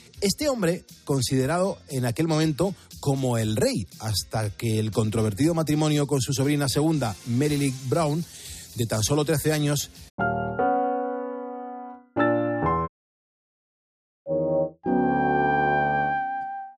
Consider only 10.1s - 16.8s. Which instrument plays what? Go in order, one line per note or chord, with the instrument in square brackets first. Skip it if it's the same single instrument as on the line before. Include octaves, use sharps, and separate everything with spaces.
[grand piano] D#1 F5 F6
B3 C#4
A#2 D4 F4 E6 A6
E2 C6
[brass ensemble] E2 D#3 C#5
[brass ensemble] D2 [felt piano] F#3 B3 C#4 [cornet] G5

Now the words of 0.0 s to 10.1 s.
Este hombre, considerado en aquel momento como el rey, hasta que el controvertido matrimonio con su sobrina segunda, Mary Brown, de tan solo 13 años,